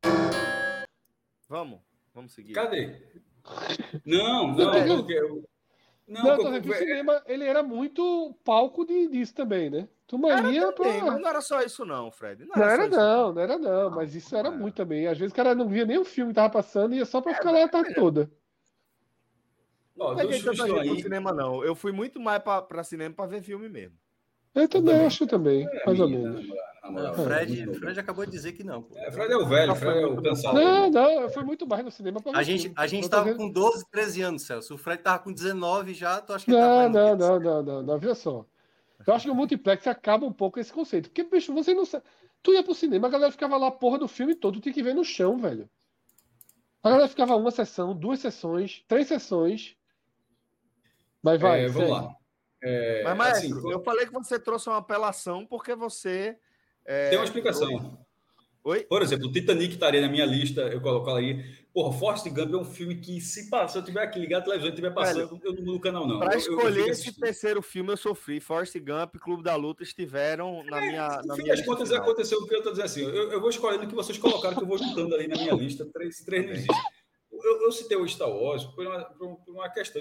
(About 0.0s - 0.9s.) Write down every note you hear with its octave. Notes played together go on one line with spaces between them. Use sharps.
C2 F2 G#2 E4
C4 C#5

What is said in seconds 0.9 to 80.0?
Vamos, vamos seguir. Cadê? Não, não, não, porque eu... não, não, eu... o cinema ele era muito palco de, disso também, né? Tu ia pra... Mas não era só isso, não, Fred. Não era, não, era não, não, era não, mas isso era muito também. Às vezes o cara não via nem o filme que tava passando e ia só pra é, ficar lá a tarde toda. Não peguei tanta gente no cinema, não. Eu fui muito mais pra, pra cinema pra ver filme mesmo. Eu também, eu acho também, é, mais ou menos. Não, Fred, Fred acabou de dizer que não. É, Fred é o velho, Fred é o cansado. Não, não, eu fui muito mais no cinema pra A gente, a gente tava com 12, 13 anos, Celso. O Fred tava com 19 já, tu acha que não, não, não, não, não, não, viu só. Eu acho que o multiplex acaba um pouco esse conceito. Porque, bicho, você não sabe. Tu ia pro cinema, a galera ficava lá, porra do filme todo, tu tinha que ver no chão, velho. A galera ficava uma sessão, duas sessões, três sessões. Mas vai. É, vamos lá. É, Mas, maestro, assim, eu falei que você trouxe uma apelação porque você. É, tem uma explicação. Oi? Por exemplo, o Titanic estaria na minha lista, eu colocaria. Porra, Forrest Gump é um filme que, se passar, eu tiver aqui ligado a televisão e estiver passando, eu não mudo o canal, não. Para escolher esse assim. terceiro filme, eu sofri. Forrest Gump e Clube da Luta estiveram na é, minha. No na fim minha das contas, final. aconteceu o que eu estou dizendo assim. Eu, eu, vou escolhendo o que vocês colocaram, que eu vou juntando ali na minha lista. Três, três não existe. Eu, eu, citei o Star Wars por uma, por uma questão.